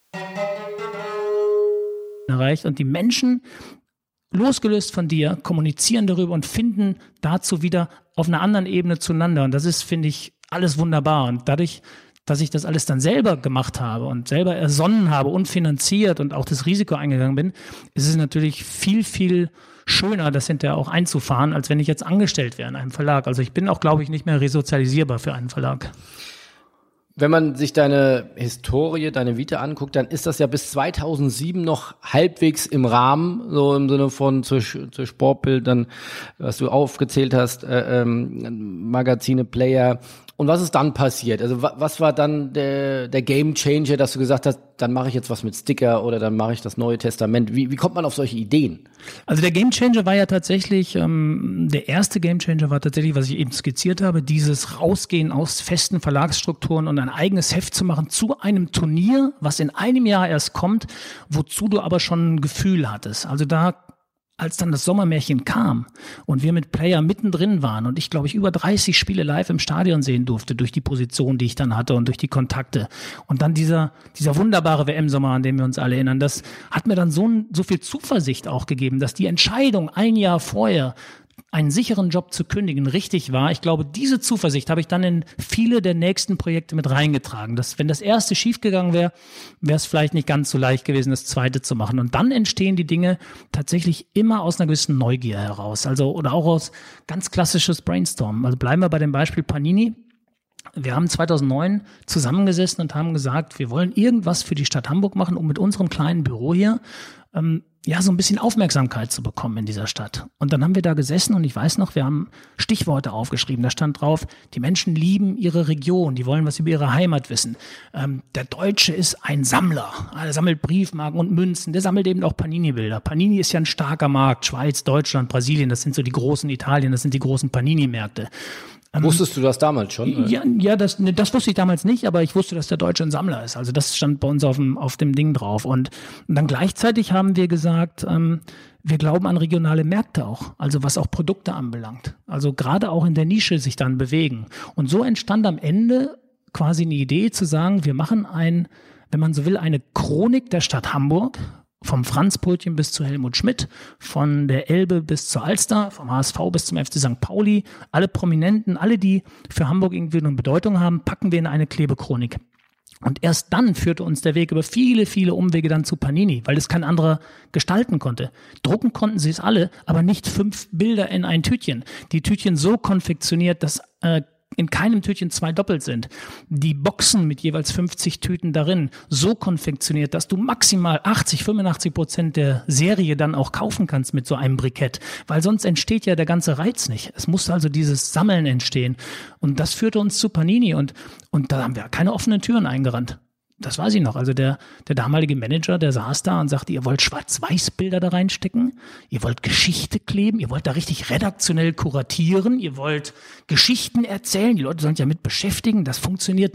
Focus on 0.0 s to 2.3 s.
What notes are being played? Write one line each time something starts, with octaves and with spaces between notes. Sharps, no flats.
F#3
G3
G#3
A3
G3
G#3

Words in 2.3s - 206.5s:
erreicht und die Menschen, losgelöst von dir, kommunizieren darüber und finden dazu wieder auf einer anderen Ebene zueinander. Und das ist, finde ich, alles wunderbar. Und dadurch, dass ich das alles dann selber gemacht habe und selber ersonnen habe und finanziert und auch das Risiko eingegangen bin, ist es natürlich viel, viel schöner, das hinterher auch einzufahren, als wenn ich jetzt angestellt wäre in einem Verlag. Also ich bin auch, glaube ich, nicht mehr resozialisierbar für einen Verlag. Wenn man sich deine Historie, deine Vita anguckt, dann ist das ja bis 2007 noch halbwegs im Rahmen, so im Sinne von zu, zu Sportbildern, was du aufgezählt hast, äh, ähm, Magazine, Player, und was ist dann passiert? Also was war dann der, der Game Changer, dass du gesagt hast, dann mache ich jetzt was mit Sticker oder dann mache ich das Neue Testament? Wie, wie kommt man auf solche Ideen? Also der Game Changer war ja tatsächlich, ähm, der erste Game Changer war tatsächlich, was ich eben skizziert habe, dieses Rausgehen aus festen Verlagsstrukturen und ein eigenes Heft zu machen zu einem Turnier, was in einem Jahr erst kommt, wozu du aber schon ein Gefühl hattest. Also da als dann das Sommermärchen kam und wir mit Player mittendrin waren und ich glaube ich über 30 Spiele live im Stadion sehen durfte durch die Position, die ich dann hatte und durch die Kontakte. Und dann dieser dieser wunderbare WM-Sommer, an den wir uns alle erinnern, das hat mir dann so so viel Zuversicht auch gegeben, dass die Entscheidung ein Jahr vorher einen sicheren Job zu kündigen richtig war. Ich glaube, diese Zuversicht habe ich dann in viele der nächsten Projekte mit reingetragen. Dass, wenn das erste schiefgegangen wäre, wäre es vielleicht nicht ganz so leicht gewesen, das zweite zu machen. Und dann entstehen die Dinge tatsächlich immer aus einer gewissen Neugier heraus. Also, oder auch aus ganz klassisches Brainstorm. Also bleiben wir bei dem Beispiel Panini. Wir haben 2009 zusammengesessen und haben gesagt, wir wollen irgendwas für die Stadt Hamburg machen, um mit unserem kleinen Büro hier ähm, ja, so ein bisschen Aufmerksamkeit zu bekommen in dieser Stadt. Und dann haben wir da gesessen und ich weiß noch, wir haben Stichworte aufgeschrieben. Da stand drauf, die Menschen lieben ihre Region, die wollen was über ihre Heimat wissen. Ähm, der Deutsche ist ein Sammler. Er sammelt Briefmarken und Münzen. Der sammelt eben auch Panini-Bilder. Panini ist ja ein starker Markt. Schweiz, Deutschland, Brasilien, das sind so die großen Italien, das sind die großen Panini-Märkte. Ähm, Wusstest du das damals schon? Ja, ja das, ne, das wusste ich damals nicht, aber ich wusste, dass der Deutsche ein Sammler ist. Also das stand bei uns auf dem, auf dem Ding drauf. Und, und dann gleichzeitig haben wir gesagt, ähm, wir glauben an regionale Märkte auch, also was auch Produkte anbelangt. Also gerade auch in der Nische sich dann bewegen. Und so entstand am Ende quasi eine Idee zu sagen, wir machen ein, wenn man so will, eine Chronik der Stadt Hamburg, vom Franzbrötchen bis zu Helmut Schmidt, von der Elbe bis zur Alster, vom HSV bis zum FC St. Pauli, alle Prominenten, alle, die für Hamburg irgendwie eine Bedeutung haben, packen wir in eine Klebechronik. Und erst dann führte uns der Weg über viele, viele Umwege dann zu Panini, weil es kein anderer gestalten konnte. Drucken konnten sie es alle, aber nicht fünf Bilder in ein Tütchen. Die Tütchen so konfektioniert, dass äh, in keinem Tütchen zwei doppelt sind. Die Boxen mit jeweils 50 Tüten darin so konfektioniert, dass du maximal 80, 85 Prozent der Serie dann auch kaufen kannst mit so einem Brikett, weil sonst entsteht ja der ganze Reiz nicht. Es muss also dieses Sammeln entstehen. Und das führte uns zu Panini und, und da haben wir keine offenen Türen eingerannt das weiß ich noch. Also der, der damalige Manager, der saß da und sagte, ihr wollt Schwarz-Weiß-Bilder da reinstecken, ihr wollt Geschichte kleben, ihr wollt da richtig redaktionell kuratieren, ihr wollt Geschichten erzählen, die Leute sollen sich ja mit beschäftigen, das funktioniert